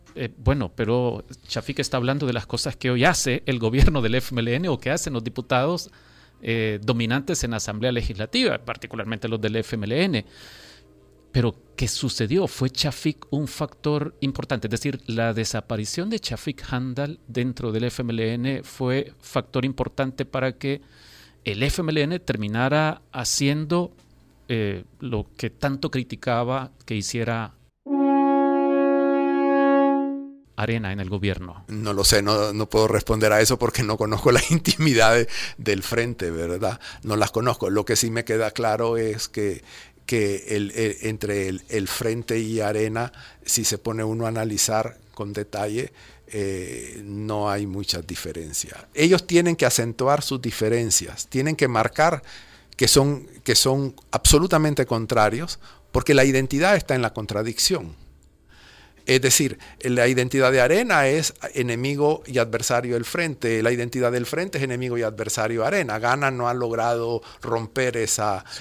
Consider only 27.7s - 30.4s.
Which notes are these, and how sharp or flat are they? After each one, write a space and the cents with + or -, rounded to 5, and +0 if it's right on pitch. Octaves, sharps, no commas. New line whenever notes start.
C#4 +0 F4 +0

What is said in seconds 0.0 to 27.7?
eh, bueno, pero Chafik está hablando de las cosas que hoy hace el gobierno del FMLN o que hacen los diputados eh, dominantes en la Asamblea Legislativa, particularmente los del FMLN. Pero, ¿qué sucedió? ¿Fue Chafik un factor importante? Es decir, la desaparición de Chafik Handal dentro del FMLN fue factor importante para que el FMLN terminara haciendo lo que tanto criticaba que hiciera